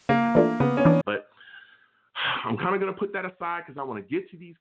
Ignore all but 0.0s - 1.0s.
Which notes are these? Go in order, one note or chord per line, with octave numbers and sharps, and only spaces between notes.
C#3 A#3
E3 A3 D4 F4
C#3 B3
C#4
E3 D4